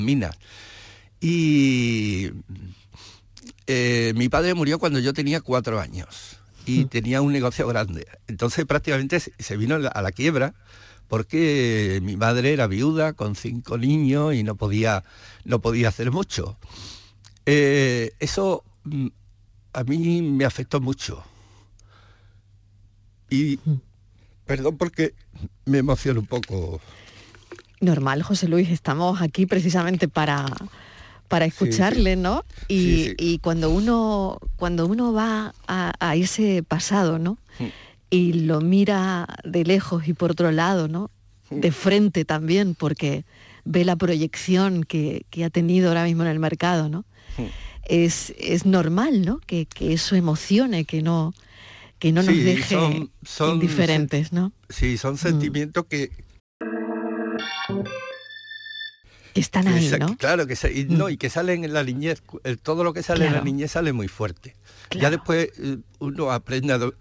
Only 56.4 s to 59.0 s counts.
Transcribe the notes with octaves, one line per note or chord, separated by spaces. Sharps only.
A3 A#3 D#4 E4
G5 A#5 C#6 F6 A6
A#2 G3
C5 D6
A6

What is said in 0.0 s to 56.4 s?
minas. Y eh, mi padre murió cuando yo tenía cuatro años y tenía un negocio grande. Entonces prácticamente se- vino a la- a la quiebra porque mi madre era viuda con cinco niños y no podía, no podía hacer mucho. Eh, eso mm, a mí me afectó mucho. Y perdón porque me emociono un poco. Normal, José Luis, estamos aquí precisamente para, para escucharle, ¿no? Y, Sí, sí. y cuando uno cuando uno va a, a ese pasado, ¿no? Mm. Y lo mira de lejos y por otro lado, ¿no? Mm. De frente también, porque ve la proyección que, que ha tenido ahora mismo en el mercado, ¿no? Mm. Es, es normal, ¿no? Que, que eso emocione, que no, que no nos Sí, deje son- son- indiferentes, ¿no? Sí, son sentimientos que,